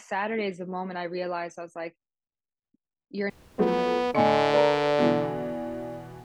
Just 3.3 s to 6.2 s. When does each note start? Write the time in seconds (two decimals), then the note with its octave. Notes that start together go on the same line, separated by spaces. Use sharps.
3.59 F3 F#3 A3 B3
4.15 A2 D3 D#5 G#5 C6 C#7
4.53 A#4 B4 D5
4.98 B2 E3